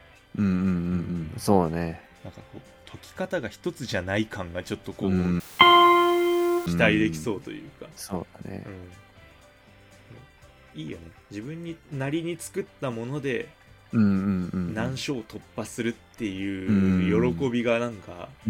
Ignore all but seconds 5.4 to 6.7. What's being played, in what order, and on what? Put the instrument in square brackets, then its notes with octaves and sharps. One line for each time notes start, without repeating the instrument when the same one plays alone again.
[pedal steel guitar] F4 C6